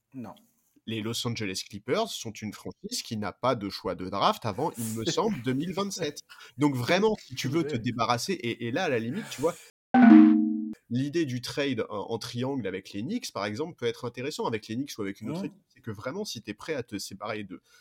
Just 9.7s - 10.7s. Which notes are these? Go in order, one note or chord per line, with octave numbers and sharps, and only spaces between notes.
B3
A3
D#4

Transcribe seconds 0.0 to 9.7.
Non les Los Angeles Clippers sont une franchise qui n'a pas de choix de draft avant, il me semble, 2027. Donc vraiment, si tu veux te débarrasser, et, là, à la limite, tu vois,